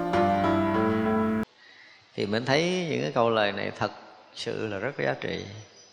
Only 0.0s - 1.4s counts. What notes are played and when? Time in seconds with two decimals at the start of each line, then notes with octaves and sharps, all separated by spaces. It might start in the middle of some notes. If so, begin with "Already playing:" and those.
Already playing: F3 D4 F4
0.13 G2 D4 F4
0.44 G2 E4
0.74 A2
1.05 A2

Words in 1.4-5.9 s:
thì mình thấy những cái câu lời này thật sự là rất có giá trị.